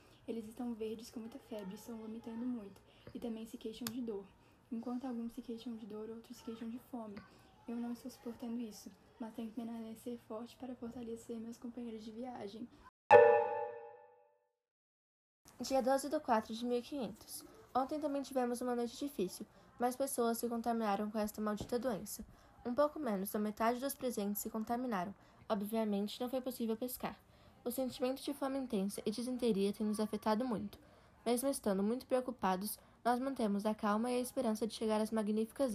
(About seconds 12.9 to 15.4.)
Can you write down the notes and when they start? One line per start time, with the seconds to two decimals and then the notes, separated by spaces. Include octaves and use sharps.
13.11 A#4 B4 D5 G#5 A5